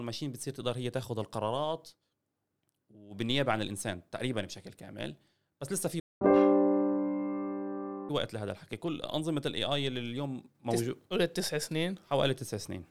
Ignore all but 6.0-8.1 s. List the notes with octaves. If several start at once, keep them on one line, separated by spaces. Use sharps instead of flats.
G3 D4 G4 C5